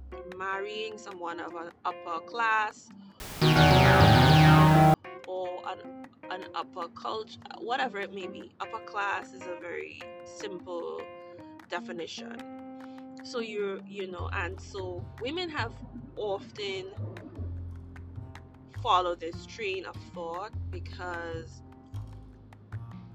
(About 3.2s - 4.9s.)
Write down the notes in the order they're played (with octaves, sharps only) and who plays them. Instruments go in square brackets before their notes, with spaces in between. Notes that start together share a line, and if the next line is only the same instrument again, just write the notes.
[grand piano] B2 [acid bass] D#3
[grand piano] E2 [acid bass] D#3
[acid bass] C3 [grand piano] F#3
[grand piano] E2
[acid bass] G2 [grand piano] D#3
[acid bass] A2
[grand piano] F#2 [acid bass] B2
[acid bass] C3
[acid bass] D#3 [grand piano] F#3
[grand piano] F#2
F#3
E4